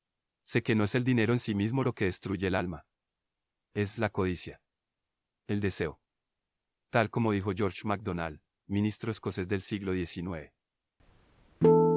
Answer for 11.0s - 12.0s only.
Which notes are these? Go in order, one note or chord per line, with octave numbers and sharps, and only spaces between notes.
E3 B3 D4 A4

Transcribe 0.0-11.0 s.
Sé que no es el dinero en sí mismo lo que destruye el alma, es la codicia. El deseo. Tal como dijo George MacDonald, ministro escocés del siglo XIX.